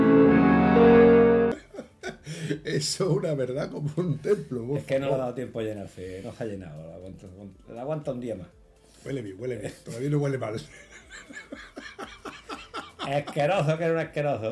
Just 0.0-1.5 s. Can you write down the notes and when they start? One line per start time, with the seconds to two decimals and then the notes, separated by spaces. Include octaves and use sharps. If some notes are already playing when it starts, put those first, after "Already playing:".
Already playing: C3 E3 A3 C#4
0.28 D#2 C#3 F#3
0.76 A#3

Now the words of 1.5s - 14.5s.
eso es una verdad como un templo. por Es que no le ha dado tiempo a llenarse, no se ha llenado, la aguanta, la aguanta un día más. Huele bien, huele bien, todavía no huele mal. Asqueroso que era un asqueroso.